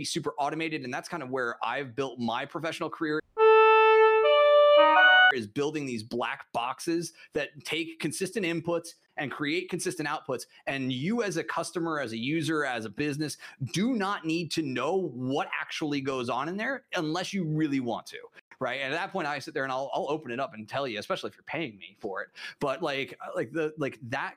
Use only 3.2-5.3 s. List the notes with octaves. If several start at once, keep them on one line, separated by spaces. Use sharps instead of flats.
A4
D5
D#4
F#5